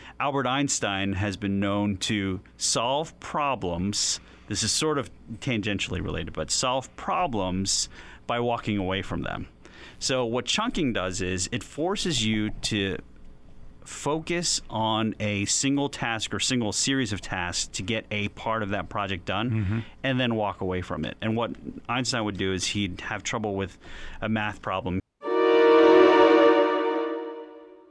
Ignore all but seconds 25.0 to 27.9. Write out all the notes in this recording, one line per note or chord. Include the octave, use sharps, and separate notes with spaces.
D#4 E4 F#4 A#4 D5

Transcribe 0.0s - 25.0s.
Albert Einstein has been known to solve problems. This is sort of tangentially related, but solve problems by walking away from them. So what chunking does is it forces you to focus on a single task or single series of tasks to get a part of that project done mm-hmm. and then walk away from it. And what Einstein would do is he'd have trouble with a math problem.